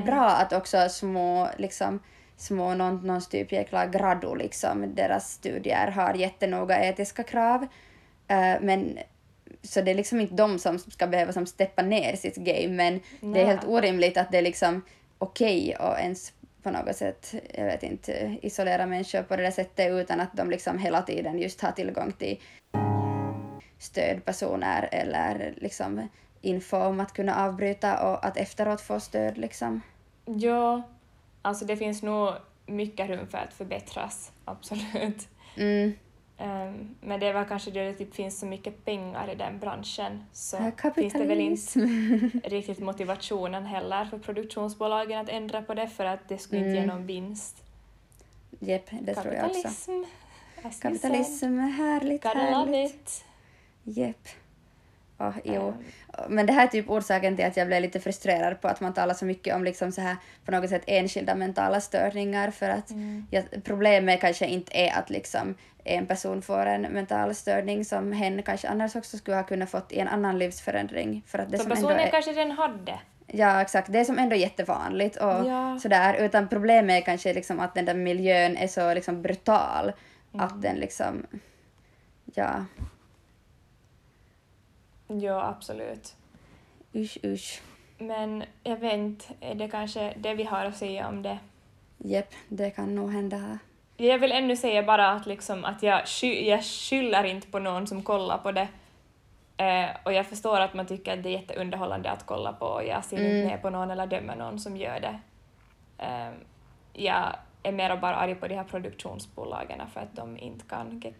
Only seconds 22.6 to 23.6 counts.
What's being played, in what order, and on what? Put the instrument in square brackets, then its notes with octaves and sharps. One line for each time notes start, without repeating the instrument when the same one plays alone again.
[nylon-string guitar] G#2 C#3 G3